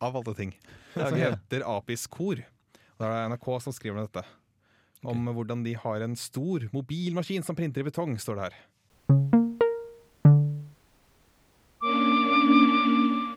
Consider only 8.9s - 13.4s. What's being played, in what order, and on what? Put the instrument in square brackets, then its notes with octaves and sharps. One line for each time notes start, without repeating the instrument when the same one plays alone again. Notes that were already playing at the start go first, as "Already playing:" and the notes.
[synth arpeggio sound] C#3
A#3
A#4
D3
[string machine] A#3 C#4 D4 [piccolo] D6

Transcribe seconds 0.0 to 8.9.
av alle ting. Som heter Apis Kor. Og Det er NRK som skriver om dette. Om hvordan de har en stor mobilmaskin som printer i betong, står det her.